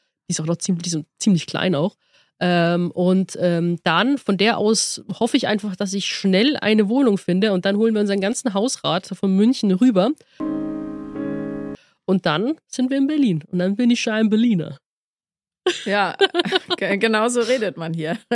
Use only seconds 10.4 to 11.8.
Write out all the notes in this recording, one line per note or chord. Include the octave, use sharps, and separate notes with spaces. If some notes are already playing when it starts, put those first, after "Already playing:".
Already playing: D#3 G#3 C4 C#4 D#4
D#3 G#3 C#4